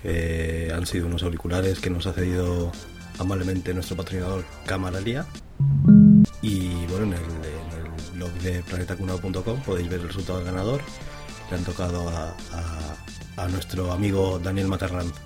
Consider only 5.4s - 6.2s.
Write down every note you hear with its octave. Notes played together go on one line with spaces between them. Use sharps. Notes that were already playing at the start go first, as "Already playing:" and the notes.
C#3
E3 G#3